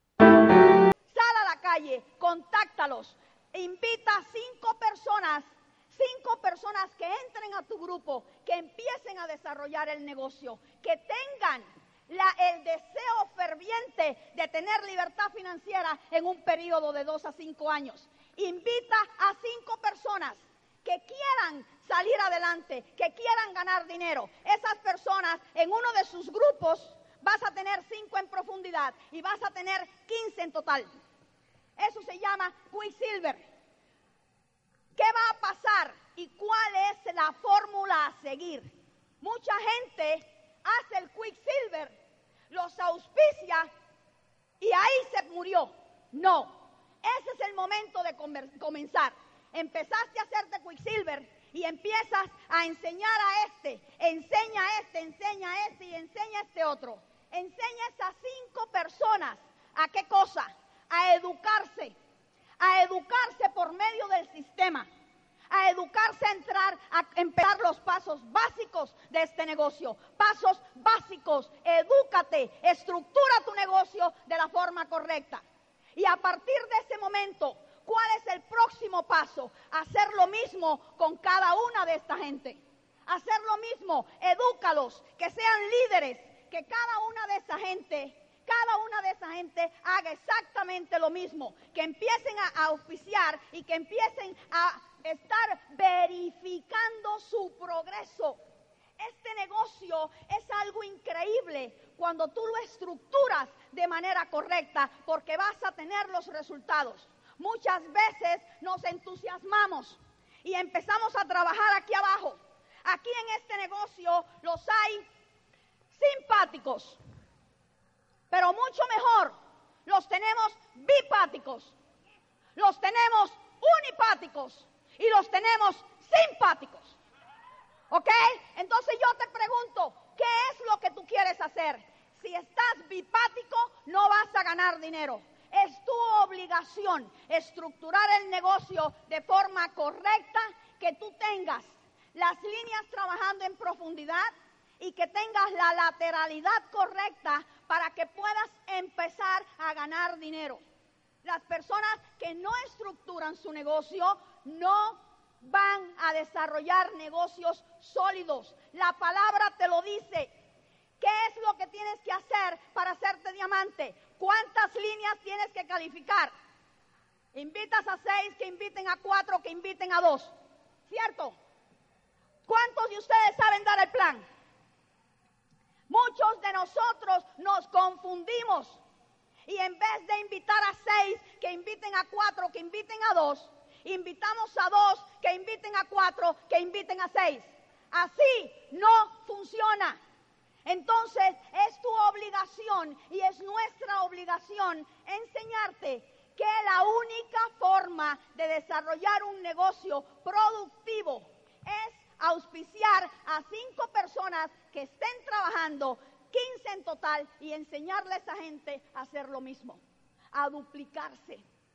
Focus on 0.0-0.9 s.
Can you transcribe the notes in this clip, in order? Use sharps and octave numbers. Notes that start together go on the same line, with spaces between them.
A3 E4 G4
F#3 G4